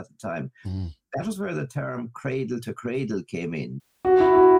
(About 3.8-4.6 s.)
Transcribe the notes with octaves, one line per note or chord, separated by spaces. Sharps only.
F#4
E4
F#4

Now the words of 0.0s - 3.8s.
at the time, mm. that was where the term cradle to cradle came in,